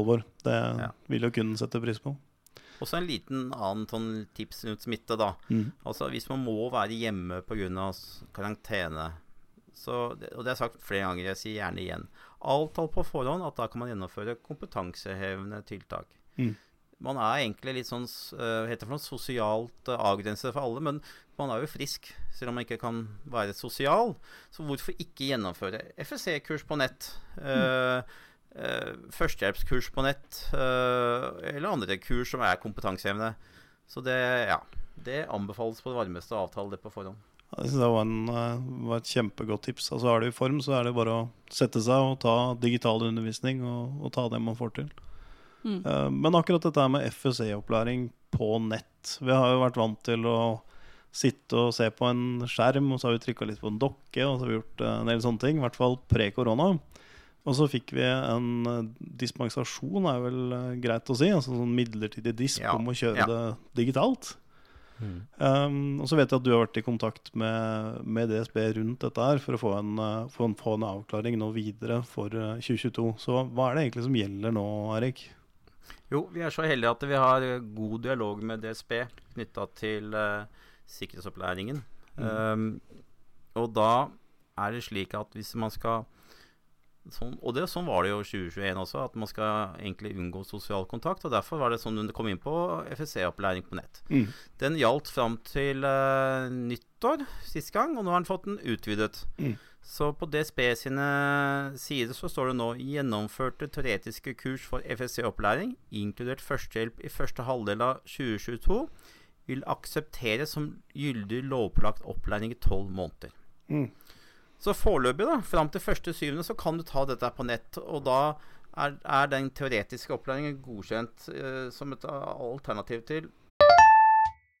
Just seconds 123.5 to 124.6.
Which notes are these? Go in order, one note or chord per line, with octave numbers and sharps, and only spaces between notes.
D5
F5
A5